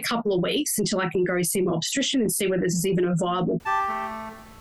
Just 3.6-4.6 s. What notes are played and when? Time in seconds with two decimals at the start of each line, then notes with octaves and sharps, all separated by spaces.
3.65 G4 A5
3.88 A3